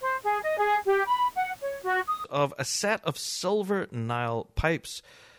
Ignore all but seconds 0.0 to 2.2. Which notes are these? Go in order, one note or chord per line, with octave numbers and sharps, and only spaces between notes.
C5
G#4
D#5
G#4
G4
B5
F#5
C#5
F#4
D#6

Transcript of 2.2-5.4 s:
of a set of silver Naill pipes